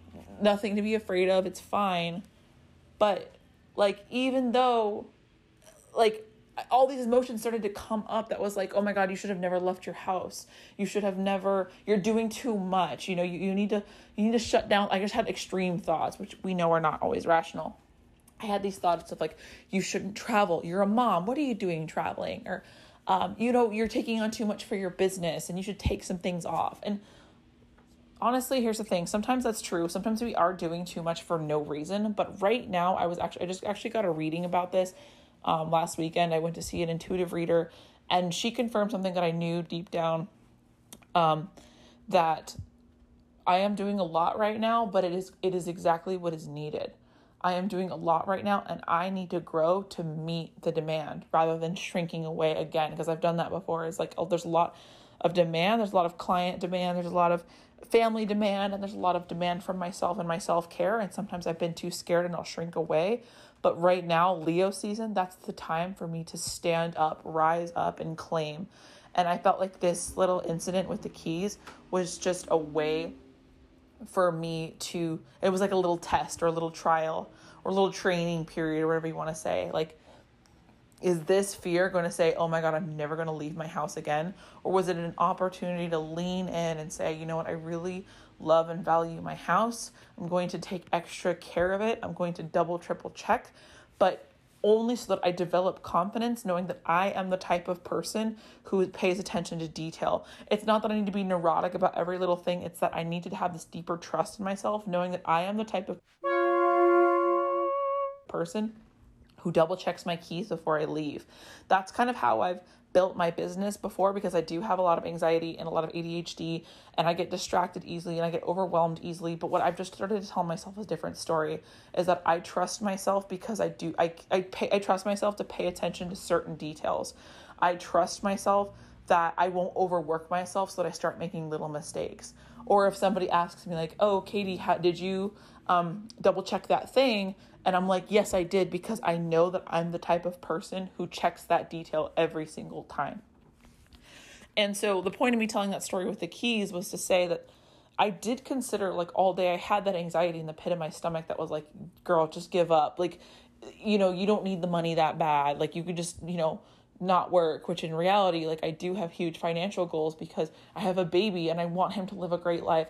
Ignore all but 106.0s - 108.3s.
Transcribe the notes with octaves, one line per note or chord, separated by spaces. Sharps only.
F4 C#5